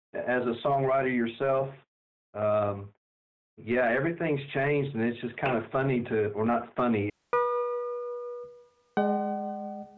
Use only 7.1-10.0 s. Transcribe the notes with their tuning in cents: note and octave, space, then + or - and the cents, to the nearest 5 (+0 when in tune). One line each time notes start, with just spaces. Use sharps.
B4 -30 D#6 -45
G#3 +0 D5 +45 F#5 +40